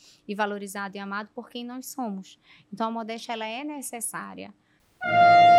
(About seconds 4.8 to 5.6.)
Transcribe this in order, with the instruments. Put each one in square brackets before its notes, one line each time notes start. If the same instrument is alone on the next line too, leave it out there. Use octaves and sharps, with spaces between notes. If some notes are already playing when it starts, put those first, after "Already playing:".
[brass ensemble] A#1 A2 E3 D#5 F5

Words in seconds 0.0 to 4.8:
e valorizado e amado por quem nós somos. Então a modéstia ela é necessária